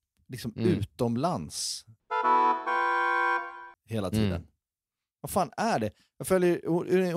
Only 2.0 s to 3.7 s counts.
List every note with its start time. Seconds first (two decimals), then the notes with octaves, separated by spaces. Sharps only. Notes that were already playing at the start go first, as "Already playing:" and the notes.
2.11 A4 B4 F5
2.24 B3 E4 F#4 A4 B4
2.67 F4 B4 G5 C#6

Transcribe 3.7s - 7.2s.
hela tiden. Mm. Vad fan är det? Jag följer, hon,